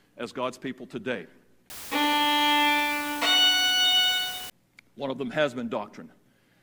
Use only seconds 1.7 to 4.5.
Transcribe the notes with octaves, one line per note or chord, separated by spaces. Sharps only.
D4
F#5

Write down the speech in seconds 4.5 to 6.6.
One of them has been doctrine.